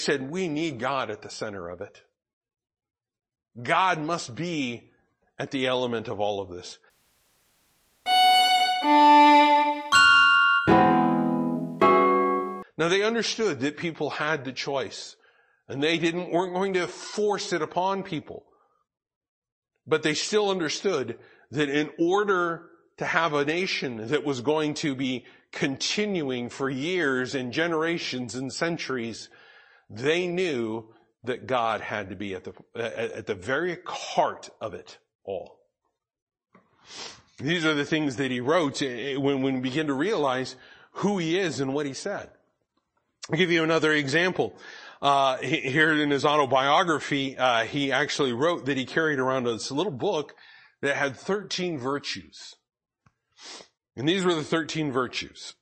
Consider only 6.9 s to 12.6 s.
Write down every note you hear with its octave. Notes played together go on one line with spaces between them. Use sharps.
F#5
D4
C#6 F6 F#6 F7
E3 G#3 B3 C4
G3 C#4 F#4 G#4 B4 E5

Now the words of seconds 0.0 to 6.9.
said, we need God at the center of it. God must be at the element of all of this.